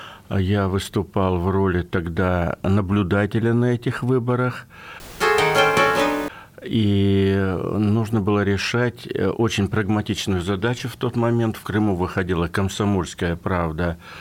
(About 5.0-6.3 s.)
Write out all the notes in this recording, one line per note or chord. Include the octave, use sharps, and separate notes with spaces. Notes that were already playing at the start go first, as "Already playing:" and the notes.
F4 F#4 G#4 A4 C5 E5
D#3 D#4 F#5 G5
C#4 F4 A4 C5 G5
C4 C#4 F#4 A4 D5 E5
F#3 B3 D4 D#4 B4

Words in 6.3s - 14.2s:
и нужно было решать э, очень прагматичную задачу в тот момент. В Крыму выходила «Комсомольская правда»,